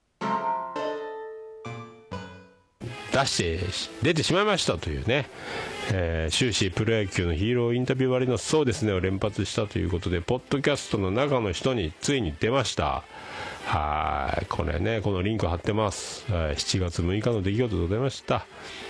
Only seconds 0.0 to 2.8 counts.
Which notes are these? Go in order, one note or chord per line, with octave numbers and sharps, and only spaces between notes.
C3 F3 F#3 G#3 C4 A4
D4 A4 C5 D#5
A#2 D6
F#2 B4